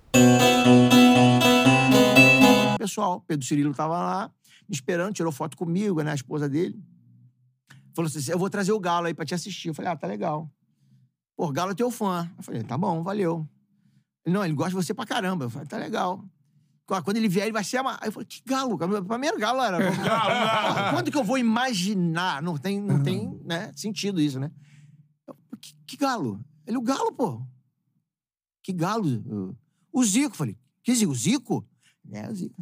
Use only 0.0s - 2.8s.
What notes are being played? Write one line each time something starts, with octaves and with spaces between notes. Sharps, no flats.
B2 C5
B3 E4
B2
B3 E4
B2
B3 E4
C3
G#3 B3
C3 E5
G#3 B3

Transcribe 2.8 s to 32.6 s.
pessoal. Pedro Cirilo tava lá, me esperando, tirou foto comigo, né, a esposa dele. Falou assim, eu vou trazer o Galo aí pra te assistir. Eu falei, ah, tá legal. Pô, Galo é teu fã. Eu falei, tá bom, valeu. Ele, não, ele gosta de você pra caramba. Eu falei, tá legal. Ó, Quando ele vier, ele vai ser amar. Aí eu falei, que galo? cara? Pra mim era galo, era. Porra, Quando que eu vou imaginar? Não tem, não tem né, sentido isso, né? Eu, Que, que galo? Ele, o galo, pô. Que galo? O Zico. Falei, que Zico? O Zico? É, o Zico.